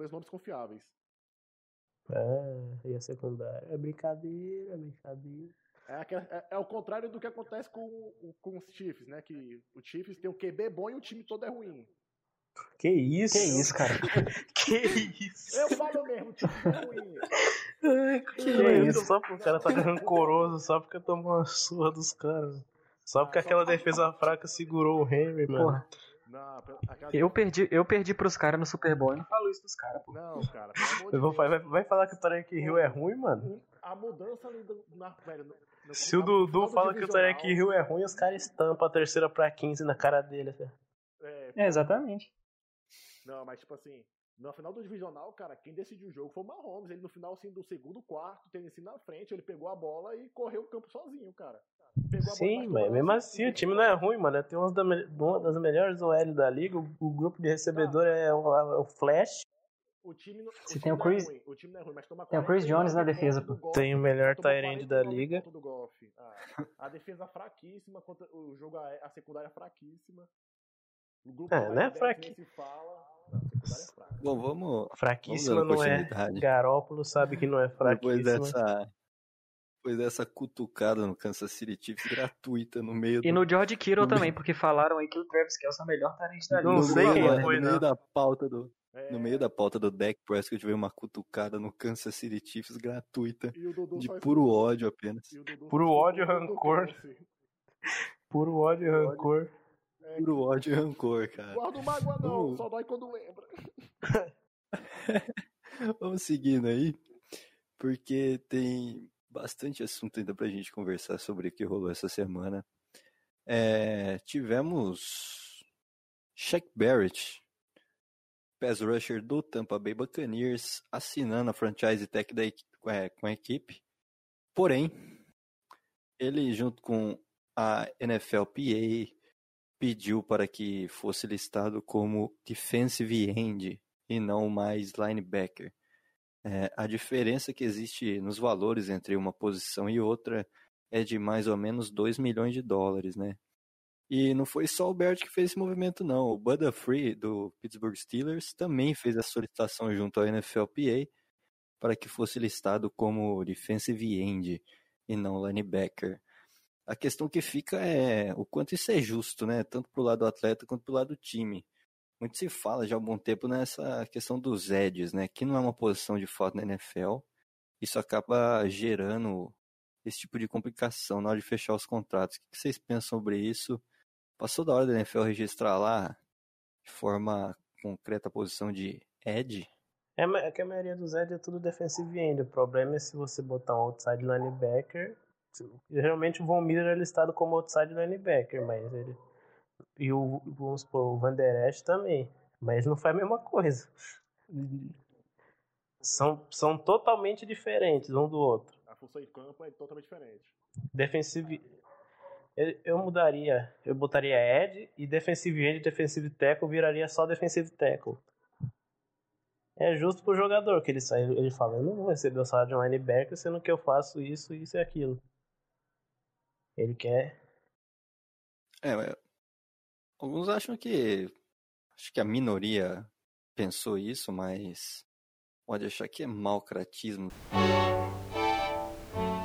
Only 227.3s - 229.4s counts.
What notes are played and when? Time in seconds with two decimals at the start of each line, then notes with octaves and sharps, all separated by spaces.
227.53 G2 F#4 A4 C#5
228.33 E4 A4 D5 G5
229.13 F#2 A3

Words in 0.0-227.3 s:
menos nomes confiáveis. É, e a secundária. É brincadeira, é brincadeira. É, é- é o contrário do que acontece com, com os Chiefs, né? Que o Chiefs tem um QB bom e o time todo é ruim. Que isso? Que isso, cara? Que isso? Eu falo mesmo, o time é ruim. Que isso? Só porque o cara tá rancoroso, só porque tomou uma surra dos caras. Só porque aquela defesa fraca segurou o Henry, mano. Porra, Não, eu perdi, eu perdi pros caras no Super Bowl. Eu não falo isso dos caras, pô. não cara, pelo amor de Eu vou, Deus. vai, vai falar que o Tarek Hill é ruim, mano? A mudança ali do, na, velho, no, no- Se o Dudu fala que o Tarek Hill é ruim, os caras estampam a terceira pra 15 na cara dele. assim. é, É, exatamente. Não, mas tipo assim, Na final do divisional, cara, quem decidiu o jogo foi o Mahomes. Ele no final assim, do segundo quarto, Tennessee na frente, ele pegou a bola e correu o campo sozinho, cara. Pegou a Sim, bola, mas mesmo assim, o time não é ruim, mano. Tem uma das melhores OL da liga. O, grupo de recebedor é, o, é o Flash. O time, não, Se o tem o é Chris- ruim, o time não é ruim, mas toma Tem o Chris 49 Jones na defesa, pô. Tem o melhor Tyrande da 49 liga. Ah, a defesa fraquíssima, contra o jogo a, a secundária fraquíssima. O grupo É, não é linebacker é. Bom, vamos. Fraquíssima Vamos não é. Garópolo sabe que não é Depois fraquíssima. dessa. Depois dessa cutucada no Kansas City Chiefs gratuita no meio E do. no George Kittle também, porque falaram aí que o Travis Kelce é o melhor talento da liga. Não no sei meio, quem da- foi, no meio não. da pauta do. É, No meio da pauta do Dak Prescott veio uma cutucada no Kansas City Chiefs gratuita. De puro ódio apenas. Puro ódio, rancor. Puro ódio e rancor. Puro ódio e rancor, cara. Guarda mágoa não, Uh. só dói quando lembra. Vamos seguindo aí, porque tem bastante assunto ainda pra gente conversar sobre o que rolou essa semana. É, tivemos Shaq Barrett, pass rusher do Tampa Bay Buccaneers, assinando a franchise tag da, é, com a equipe. Porém, ele junto com a NFLPA pediu para que fosse listado como defensive end e não mais linebacker. É, a diferença que existe nos valores entre uma posição e outra é de mais ou menos 2 milhões de dólares, né? E não foi só o Bert que fez esse movimento, não. O Bud Free, do Pittsburgh Steelers, também fez a solicitação junto ao NFLPA para que fosse listado como defensive end e não linebacker. A questão que fica é o quanto isso é justo, né? Tanto para o lado do atleta quanto para o lado do time. Muito se fala já há um bom tempo nessa questão dos edges, né? Que não é uma posição de fato na NFL. Isso acaba gerando esse tipo de complicação na hora de fechar os contratos. O que vocês pensam sobre isso? Passou da hora da NFL registrar lá de forma concreta a posição de edge? É, é que a maioria dos Ed é tudo defensive end. O problema é se você botar um outside linebacker. Geralmente o Von Miller é listado como outside linebacker, mas ele. E o, vamos supor, o Van Der Esch também. Mas não faz a mesma coisa. São, são totalmente diferentes um do outro. A função em campo é totalmente diferente. Defensive. Eu, eu mudaria. Eu botaria Ed e defensive end, defensive tackle viraria só defensive tackle. É justo pro jogador que ele sai. Ele fala: Eu não vou receber o salário de um linebacker, sendo que eu faço isso, isso e aquilo. Ele quer. É, alguns acham que. Acho que a minoria pensou isso, mas pode achar que é malcratismo